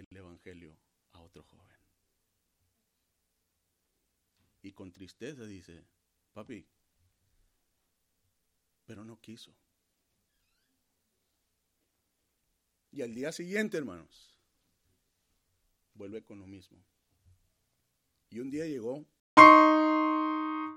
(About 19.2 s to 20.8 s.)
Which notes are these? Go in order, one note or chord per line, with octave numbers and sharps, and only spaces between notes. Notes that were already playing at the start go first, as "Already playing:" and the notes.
D#4 C6 C#6 C7